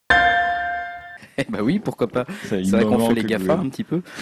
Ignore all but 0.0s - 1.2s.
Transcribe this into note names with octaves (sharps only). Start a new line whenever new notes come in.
F5 G6 A6